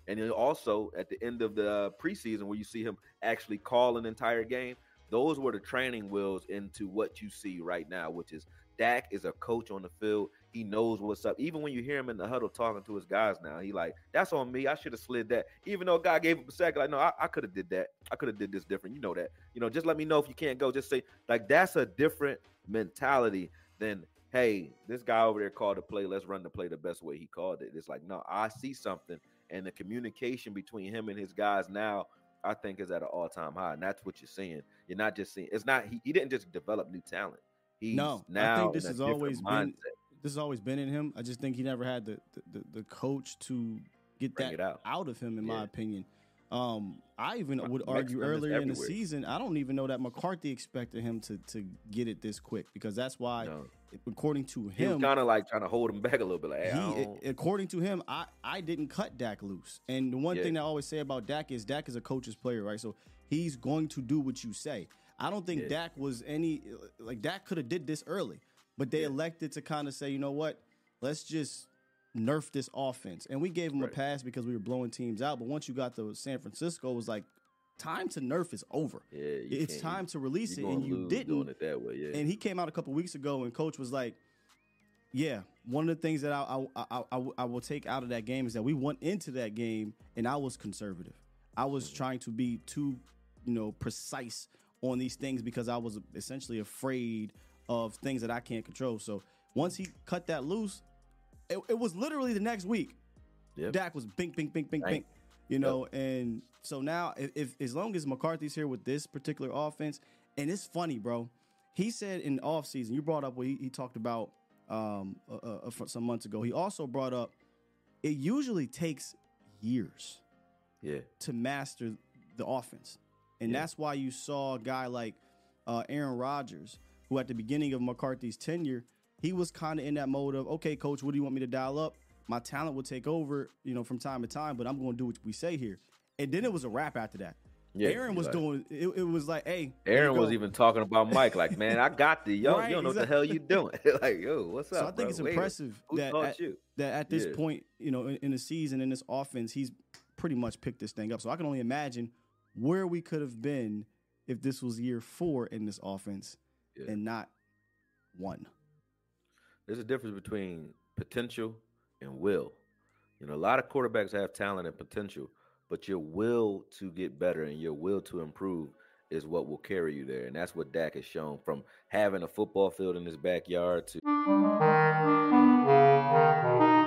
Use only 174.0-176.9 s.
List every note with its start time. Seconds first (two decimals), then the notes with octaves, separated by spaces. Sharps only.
174.05 D4
174.27 G3
174.43 G#3
174.60 D#3
175.02 D4
175.32 B3
175.63 C#3
176.09 D#3
176.42 B2
176.59 D#4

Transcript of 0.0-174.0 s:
And then also at the end of the uh, preseason where you see him actually call an entire game, those were the training wheels into what you see right now, which is Dak is a coach on the field. He knows what's up. Even when you hear him in the huddle talking to his guys now, he like, that's on me. I should have slid that. Even though guy gave him a second, like, no, I, I could have did that. I could have did this different. You know that. You know, just let me know if you can't go. Just say, like, that's a different mentality than, hey, this guy over there called the play. Let's run the play the best way he called it. It's like, no, I see something. And the communication between him and his guys now, I think, is at an all-time high. And that's what you're seeing. You're not just seeing it's not he, he didn't just develop new talent. He's No, I think this has always been this has always been in him. I just think he never had the the, the, coach to get Bring that out. out. of him, in my opinion. Um, I even would Next argue earlier in the season, I don't even know that McCarthy expected him to to get it this quick because that's why, No. according to him, kind of like trying to hold him back a little bit. Like, hey, he, according to him, I, I didn't cut Dak loose. And the one Yeah. thing I always say about Dak is Dak is a coach's player, right? So he's going to do what you say. I don't think Yeah. Dak was any like Dak could have did this early, but they elected to kind of say, you know what, let's just nerf this offense. And we gave him a pass because we were blowing teams out. But once you got to San Francisco, it was like time to nerf is over. Yeah, it's time to release it, and you didn't. it that way. Yeah, And he came out a couple weeks ago, and coach was like, "Yeah, one of the things that I I, I, I, I will take out of that game is that we went into that game, and I was conservative. I was Mm-hmm. trying to be too, you know, precise on these things because I was essentially afraid of things that I can't control. So once he cut that loose, it, it was literally the next week. Yep. Dak was bink, bink, bink, bink, Bang. bink. You know, and so now if, as long as McCarthy's here with this particular offense, and it's funny, bro. He said in offseason, you brought up what he, he talked about um uh, uh, some months ago. He also brought up it usually takes years yeah, to master the offense. And that's why you saw a guy like uh, Aaron Rodgers, who at the beginning of McCarthy's tenure, he was kind of in that mode of, okay, coach, what do you want me to dial up? My talent will take over, you know, from time to time, but I'm going to do what we say here. And then it was a wrap after that. Yeah, Aaron was like- doing it, it was like, hey, Aaron was even talking about Mike, like, man, I got the yo, Right, you don't know exactly. what the hell you doing. like, yo, what's up? So I think bro? it's Wait impressive that at, you? that at this Yeah. point, you know, in, in the season in this offense, he's pretty much picked this thing up. So I can only imagine where we could have been if this was year four in this offense Yeah. and not one. There's a difference between potential and will. You know, a lot of quarterbacks have talent and potential, but your will to get better and your will to improve is what will carry you there. And that's what Dak has shown from having a football field in his backyard to,